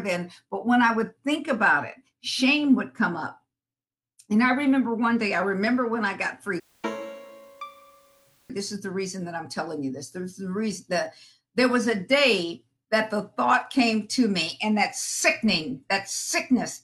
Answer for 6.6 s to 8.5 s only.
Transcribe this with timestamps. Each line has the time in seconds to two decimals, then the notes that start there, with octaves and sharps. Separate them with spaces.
6.84 A3 C#4 E4 A#4 C5 C#5
7.61 D6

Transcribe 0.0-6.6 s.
then. But when I would think about it, shame would come up. And I remember one day, I remember when I got free.